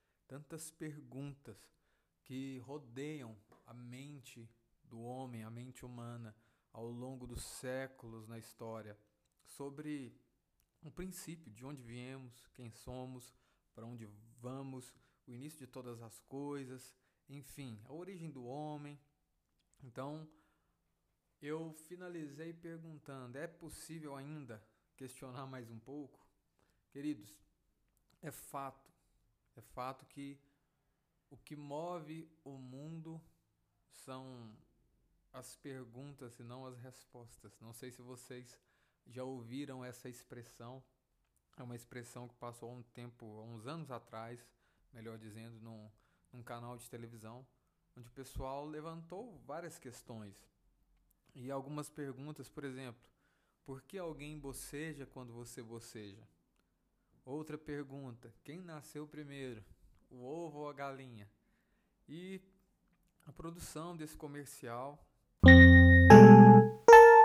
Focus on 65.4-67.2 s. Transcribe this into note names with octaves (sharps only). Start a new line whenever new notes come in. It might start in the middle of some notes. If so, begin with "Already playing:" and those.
F2 C4 A#6
B2 G3 G#3 A4 G#5
A#4 A5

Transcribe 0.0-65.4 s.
tantas perguntas que rodeiam a mente do homem, a mente humana, ao longo dos séculos na história, sobre um princípio de onde viemos, quem somos, para onde vamos, o início de todas as coisas, enfim, a origem do homem. Então, eu finalizei perguntando: é possível ainda questionar mais um pouco? Queridos, é fato, é fato que o que move o mundo são as perguntas e não as respostas. Não sei se vocês já ouviram essa expressão. É uma expressão que passou há um tempo, há uns anos atrás, melhor dizendo, num, num canal de televisão, onde o pessoal levantou várias questões. E algumas perguntas, por exemplo, por que alguém boceja quando você boceja? Outra pergunta, quem nasceu primeiro, o ovo ou a galinha? E a produção desse comercial